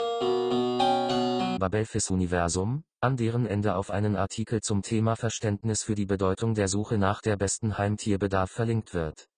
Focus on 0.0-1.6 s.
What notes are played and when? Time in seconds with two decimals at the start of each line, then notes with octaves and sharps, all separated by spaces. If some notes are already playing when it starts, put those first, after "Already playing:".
Already playing: A#3
0.21 B2
0.51 B2
0.79 C#4 G5
1.09 B2 F#5
1.39 F#3